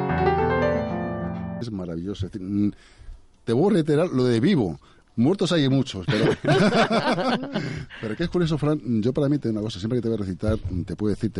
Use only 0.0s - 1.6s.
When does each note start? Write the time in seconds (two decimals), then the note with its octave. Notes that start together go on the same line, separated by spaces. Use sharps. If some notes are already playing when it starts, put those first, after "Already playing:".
Already playing: C#3 F#3 F#4
0.09 E2
0.18 F#4
0.25 E2 G4
0.38 B2 A4
0.50 C5
0.58 B3 D5
0.74 A2
0.90 F3
1.06 A2
1.22 F2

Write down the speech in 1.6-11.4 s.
es maravilloso. Te voy a reiterar lo de vivo. Muertos hay muchos, pero... pero que es curioso, Fran, yo para mí tengo una cosa, siempre que te voy a recitar, te puedo decir, te